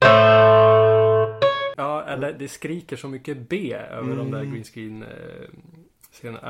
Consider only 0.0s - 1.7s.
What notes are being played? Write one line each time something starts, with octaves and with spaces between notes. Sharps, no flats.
A2 A3 C5
C#5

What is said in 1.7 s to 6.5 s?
ja, eller det skriker så mycket B över de Mm. där green screen eh, scenerna.